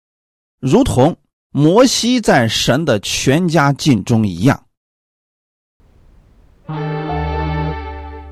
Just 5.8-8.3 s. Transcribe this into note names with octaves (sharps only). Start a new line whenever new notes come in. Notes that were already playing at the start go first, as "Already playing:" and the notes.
D#3 D4 G4 A4
D2